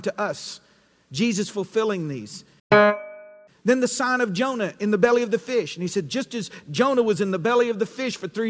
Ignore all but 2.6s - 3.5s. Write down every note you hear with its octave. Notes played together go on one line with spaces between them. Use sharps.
G#3